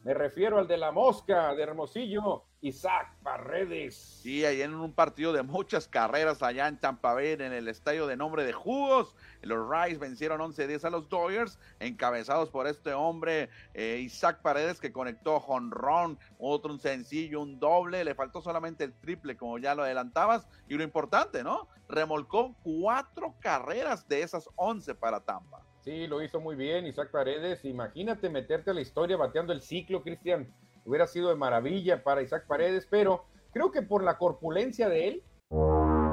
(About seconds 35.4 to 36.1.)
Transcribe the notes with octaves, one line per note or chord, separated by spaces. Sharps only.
D#2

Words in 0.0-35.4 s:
Me refiero al de la mosca de Hermosillo, Isaac Paredes. Sí, ahí en un partido de muchas carreras allá en Tampa Bay, en el estadio de nombre de Jugos. Los Rays vencieron 11-10 a los Dodgers, encabezados por este hombre, eh, Isaac Paredes, que conectó jonrón, otro un sencillo, un doble. Le faltó solamente el triple, como ya lo adelantabas. Y lo importante, ¿no? Remolcó cuatro carreras de esas 11 para Tampa. Sí, lo hizo muy bien Isaac Paredes. Imagínate meterte a la historia bateando el ciclo, Cristian hubiera sido de maravilla para Isaac Paredes, pero creo que por la corpulencia de él,